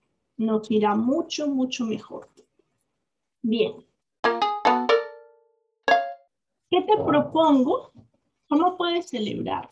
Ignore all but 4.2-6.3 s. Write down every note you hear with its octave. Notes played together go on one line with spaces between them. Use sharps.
A#3 F4
G#4
B3 F#4 A4
A4 A#4 D5
C#5 F5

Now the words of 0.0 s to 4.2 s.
nos irá mucho, mucho mejor. Bien,